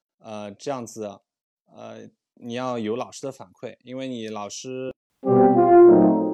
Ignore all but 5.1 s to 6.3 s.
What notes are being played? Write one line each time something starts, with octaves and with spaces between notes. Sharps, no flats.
B2 G3 C4 G4
F4
A#2 F#3 A3 C4 D#4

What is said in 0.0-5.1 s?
呃这样子呃你要有老师的反馈，因为你老师